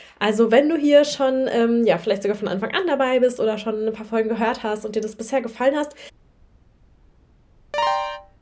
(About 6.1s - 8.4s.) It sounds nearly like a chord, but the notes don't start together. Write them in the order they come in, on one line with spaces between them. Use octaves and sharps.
D5 A#5 C6 G5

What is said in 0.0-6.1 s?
Also wenn du hier schon, ähm, ja, vielleicht sogar von Anfang an dabei bist oder schon ein paar Folgen gehört hast und dir das bisher gefallen hast,